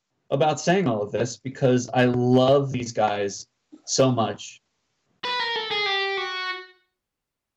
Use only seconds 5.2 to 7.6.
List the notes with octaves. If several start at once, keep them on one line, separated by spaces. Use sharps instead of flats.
B4
A#4
A4
G#4
G4
F#4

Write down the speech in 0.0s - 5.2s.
about saying all of this because I love these guys so much,